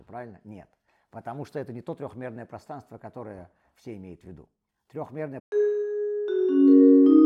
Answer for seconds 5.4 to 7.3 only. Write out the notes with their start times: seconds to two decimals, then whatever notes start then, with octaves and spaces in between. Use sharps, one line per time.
5.52 G#4
6.28 F#4
6.49 C#4
6.68 A#4
7.06 D#4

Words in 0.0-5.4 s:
правильно? Нет. Потому что это не то трехмерное пространство, которое все имеют в виду. Трехмерное